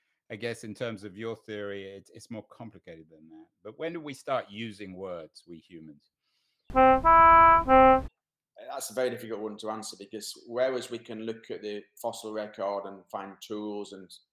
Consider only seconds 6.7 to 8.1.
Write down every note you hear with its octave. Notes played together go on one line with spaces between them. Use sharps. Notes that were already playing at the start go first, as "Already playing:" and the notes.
C4
E4
C4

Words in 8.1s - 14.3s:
that's a very difficult one to answer because whereas we can look at the fossil record and find tools and